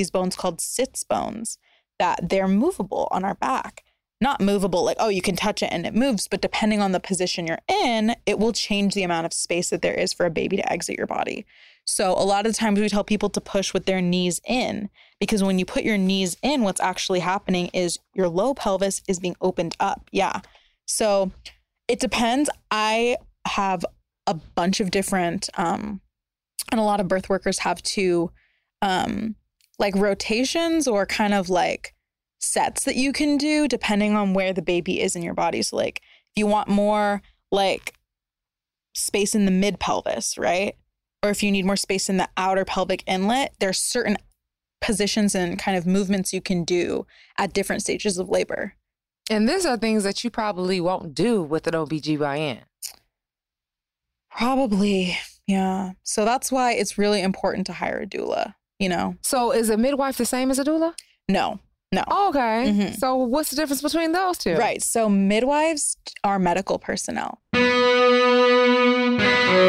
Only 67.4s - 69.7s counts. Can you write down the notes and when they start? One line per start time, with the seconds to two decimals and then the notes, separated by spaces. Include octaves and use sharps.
67.54 B3
69.19 G#3
69.24 B3
69.47 F#3